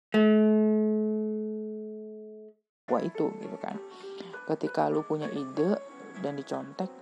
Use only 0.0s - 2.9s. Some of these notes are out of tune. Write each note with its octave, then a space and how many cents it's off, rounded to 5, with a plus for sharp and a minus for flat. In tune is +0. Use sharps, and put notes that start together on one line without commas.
A3 -40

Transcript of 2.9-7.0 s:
gue itu gitu kan. Ketika lu punya ide dan dicontek